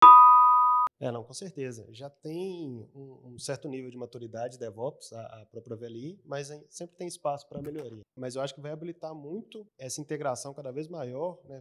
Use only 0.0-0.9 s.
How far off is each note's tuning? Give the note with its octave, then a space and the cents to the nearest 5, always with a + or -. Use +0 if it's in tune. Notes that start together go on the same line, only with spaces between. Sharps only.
B5 +0 D#6 +0